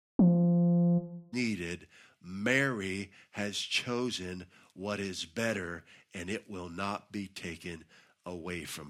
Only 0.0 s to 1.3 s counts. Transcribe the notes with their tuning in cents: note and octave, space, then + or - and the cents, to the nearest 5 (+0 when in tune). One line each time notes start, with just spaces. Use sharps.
F3 -15